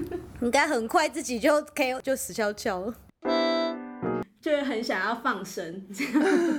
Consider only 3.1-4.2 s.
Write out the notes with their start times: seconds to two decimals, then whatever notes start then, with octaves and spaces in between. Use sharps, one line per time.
3.25 B3 D4 E4 G4 C5
4.02 B2 F#3 A#3 D#4 G#4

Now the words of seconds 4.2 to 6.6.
就是很想要放生。